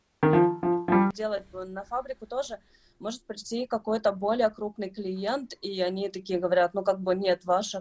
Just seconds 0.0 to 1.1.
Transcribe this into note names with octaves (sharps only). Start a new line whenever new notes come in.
D#3
F3
F3
F3
G3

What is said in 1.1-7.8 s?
делает, на фабрику тоже может прийти какой-то более крупный клиент, и они такие говорят, ну, как бы, нет, ваша